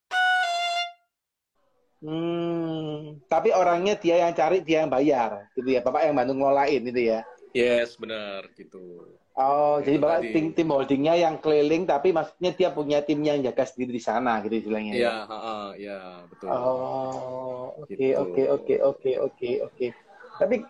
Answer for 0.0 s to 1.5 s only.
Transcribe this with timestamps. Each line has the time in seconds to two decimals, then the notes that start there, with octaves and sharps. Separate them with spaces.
0.11 F#5
0.43 F5